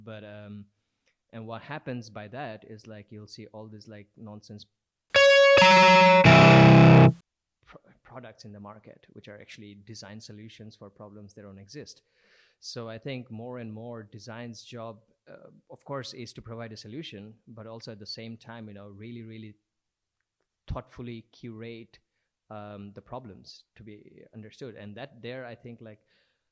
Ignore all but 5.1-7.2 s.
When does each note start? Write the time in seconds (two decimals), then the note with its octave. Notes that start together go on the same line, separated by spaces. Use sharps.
5.16 C#5
5.58 C#5 A#5
6.25 C2 E3